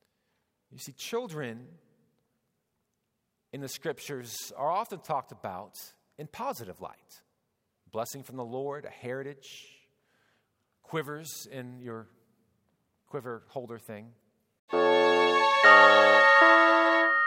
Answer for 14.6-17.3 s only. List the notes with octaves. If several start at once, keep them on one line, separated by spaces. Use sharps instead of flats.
F2 C#5 A5
G#2 D#6 F6 A#6
E4